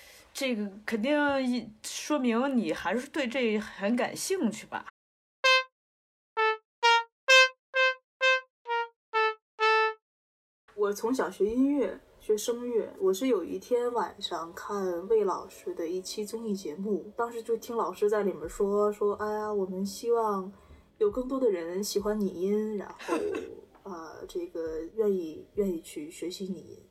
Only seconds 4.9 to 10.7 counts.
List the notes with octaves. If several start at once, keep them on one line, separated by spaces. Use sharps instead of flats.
C5
A4
A#4
C5
C5
C5
A#4
A4
A4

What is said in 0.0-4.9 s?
这个肯定一说明你还是对这很感兴趣吧？